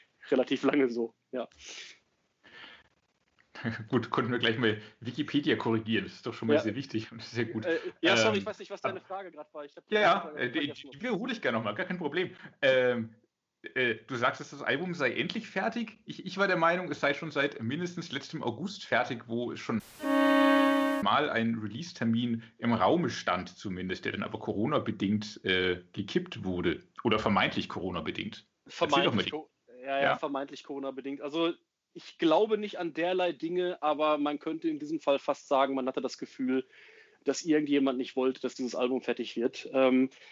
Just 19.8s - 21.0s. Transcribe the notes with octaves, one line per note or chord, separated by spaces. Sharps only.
C#4 D#4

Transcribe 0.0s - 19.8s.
relativ lange so, ja. Gut, konnten wir gleich mal Wikipedia korrigieren. Das ist doch schon mal ja. sehr wichtig und sehr gut. Äh, ja, sorry, ähm, ich weiß nicht, was deine Frage gerade war. ja, ja, äh, die, die wiederhole ich gerne nochmal, gar kein Problem. Ähm, äh, du sagst, dass das Album sei endlich fertig. Ich, ich, war der Meinung, es sei schon seit mindestens letztem August fertig, wo schon